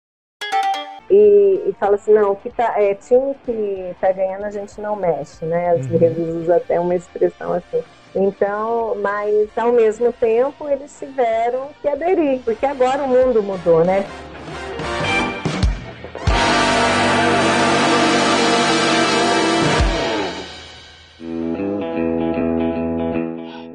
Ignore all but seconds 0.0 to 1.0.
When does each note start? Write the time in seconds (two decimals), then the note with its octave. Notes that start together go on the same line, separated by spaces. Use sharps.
0.41 G#4
0.52 G4 A4
0.63 G4
0.74 D4